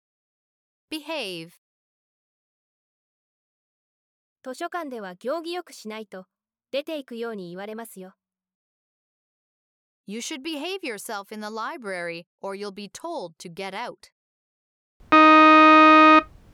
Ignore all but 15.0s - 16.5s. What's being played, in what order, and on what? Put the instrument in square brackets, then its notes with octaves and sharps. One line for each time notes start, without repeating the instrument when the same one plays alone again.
[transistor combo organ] D#4